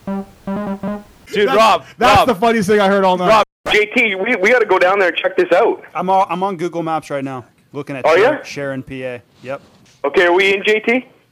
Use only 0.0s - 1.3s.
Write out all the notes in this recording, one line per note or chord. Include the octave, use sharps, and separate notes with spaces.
G3
G3
G#3
G3
G3
G#3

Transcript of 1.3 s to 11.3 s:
Dude, That's- Rob, That's Rob, the funniest thing I heard all night. Rob, JT, we, we got to go down there and check this out. I'm all, I'm on Google Maps right now, looking at Oh, Sharon, yeah? Sharon, PA. Yep. Okay, are we in, JT?